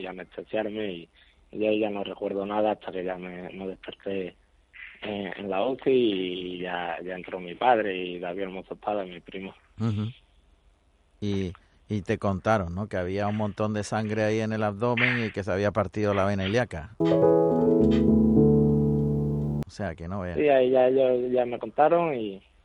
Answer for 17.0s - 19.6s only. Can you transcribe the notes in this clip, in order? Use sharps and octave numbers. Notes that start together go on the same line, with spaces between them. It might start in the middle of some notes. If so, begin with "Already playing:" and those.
Already playing: E3 E4 G#4
C#5
E3 G#4 B4
B3 G#4
A4
E4 G#4
D2
D2
D3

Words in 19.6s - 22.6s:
O sea, que no veas. Sí, ahí ya ellos ya me contaron y